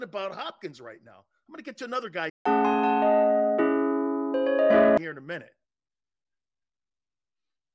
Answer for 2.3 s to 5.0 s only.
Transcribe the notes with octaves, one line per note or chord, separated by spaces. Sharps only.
A3 C#4 G#4 F#5 A5
G#5 C6
F#5 A5
D#5 F#5
C#4 E4 G#4
C5
C#5
D#5
A3 C#4 E4 G#4 C#5 E5